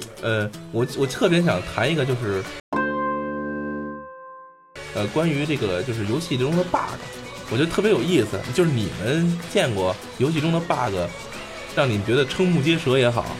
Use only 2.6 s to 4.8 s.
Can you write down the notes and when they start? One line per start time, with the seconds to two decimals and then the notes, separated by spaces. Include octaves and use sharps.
2.73 D2 C5 C6